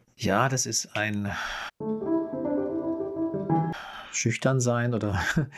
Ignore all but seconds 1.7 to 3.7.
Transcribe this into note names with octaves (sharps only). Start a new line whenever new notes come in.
A3
G4
E4
C4
D4
G4
E4
E4
G4
E4
G3
E3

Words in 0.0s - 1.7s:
Ja, das ist ein